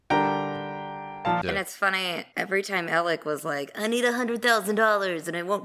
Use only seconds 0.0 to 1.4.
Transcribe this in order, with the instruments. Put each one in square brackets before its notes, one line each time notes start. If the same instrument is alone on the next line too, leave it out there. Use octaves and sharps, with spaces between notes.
[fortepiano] D3 G3 D4 G4 A#4 [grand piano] G5 A#5
[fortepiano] A#2 F3 [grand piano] F5 A5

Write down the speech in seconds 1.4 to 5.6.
do. And it's funny, every time Alec was like, I need a hundred thousand dollars and I won't